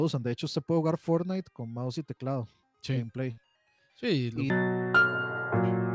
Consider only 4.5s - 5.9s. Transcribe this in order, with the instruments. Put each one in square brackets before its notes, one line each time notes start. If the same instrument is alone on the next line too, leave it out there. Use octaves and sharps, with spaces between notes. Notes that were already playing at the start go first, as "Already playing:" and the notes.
Already playing: [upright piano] B2 F#3 A6
F6
A#2 F#3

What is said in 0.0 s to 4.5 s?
usan. De hecho, usted puede jugar Fortnite con mouse y teclado Sí, en Play. sí, lo Y